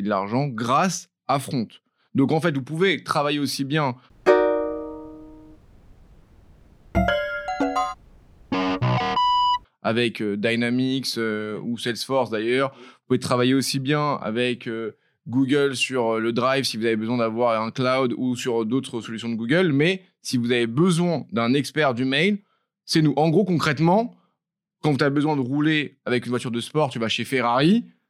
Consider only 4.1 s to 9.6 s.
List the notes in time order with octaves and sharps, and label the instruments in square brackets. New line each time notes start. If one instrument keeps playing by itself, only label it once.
[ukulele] D#4 F#4 A#4 D5
[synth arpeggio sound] C2 A2 F#3 [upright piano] E5 F5 [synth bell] C7
[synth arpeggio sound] C#5 [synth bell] D5 [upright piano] F6 G#6 F#7
[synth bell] F#5
[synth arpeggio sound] C#4 B4 E5
[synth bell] F#5 C6 D#6
[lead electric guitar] C#4 A#4
B1
A#4 F#5
B5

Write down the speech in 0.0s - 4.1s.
de l'argent grâce à Front. Donc en fait, vous pouvez travailler aussi bien